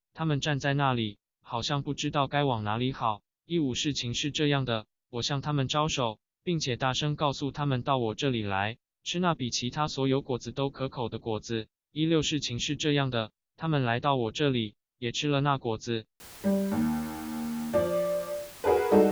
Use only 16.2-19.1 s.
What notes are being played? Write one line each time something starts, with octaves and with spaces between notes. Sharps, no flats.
G3
D#2
F3 D5
F#4 G#4 A#4 B4
G3 G#3 D#4 F#4 A4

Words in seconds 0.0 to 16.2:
他们站在那里，好像不知道该往哪里好。一五，事情是这样的，我向他们招手，并且大声告诉他们到我这里来，吃那比其他所有果子都可口的果子。一六，事情是这样的，他们来到我这里，也吃了那果子。